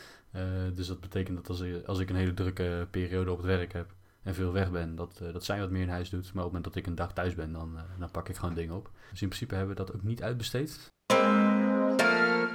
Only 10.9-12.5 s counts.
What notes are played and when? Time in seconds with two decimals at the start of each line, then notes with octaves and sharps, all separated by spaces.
11.10 G#3 A#3 C4 B4
11.99 F3 A3 A#3 F6